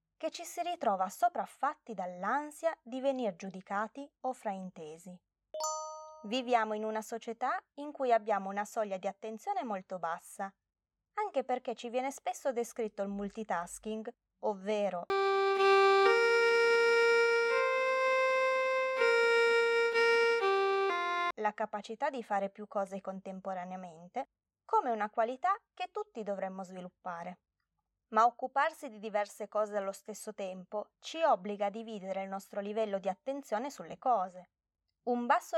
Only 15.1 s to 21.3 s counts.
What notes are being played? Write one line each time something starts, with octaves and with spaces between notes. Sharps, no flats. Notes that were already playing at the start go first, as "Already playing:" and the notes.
Already playing: G4
G4
A#4
C5
A#4
A#4
G4
F4